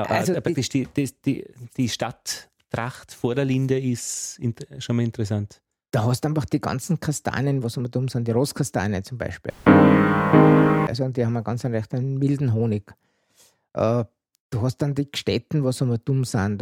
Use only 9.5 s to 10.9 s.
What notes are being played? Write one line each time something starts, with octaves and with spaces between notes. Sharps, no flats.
G2 D#3 G#3 C4
D#3 G#3 C4